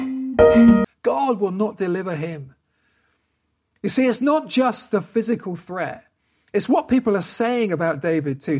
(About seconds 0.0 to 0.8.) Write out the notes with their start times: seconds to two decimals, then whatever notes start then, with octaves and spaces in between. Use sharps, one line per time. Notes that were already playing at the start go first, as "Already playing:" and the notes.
Already playing: C4
0.39 C4 A#4 D#5
0.54 A#3
0.68 G3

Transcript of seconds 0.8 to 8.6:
God will not deliver him. You see, it's not just the physical threat. It's what people are saying about David too.